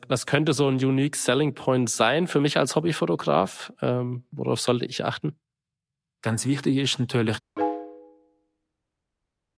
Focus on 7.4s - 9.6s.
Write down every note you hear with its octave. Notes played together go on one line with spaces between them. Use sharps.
D#4 G#4 B4 F5 G#5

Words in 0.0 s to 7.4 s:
was könnte so ein Unique Selling Point sein für mich als Hobbyfotograf? Ähm, worauf sollte ich achten? Ganz wichtig ist natürlich